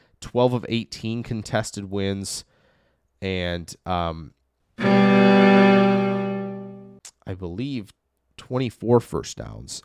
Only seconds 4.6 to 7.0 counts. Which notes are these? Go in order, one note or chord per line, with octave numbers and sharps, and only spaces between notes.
B2 G3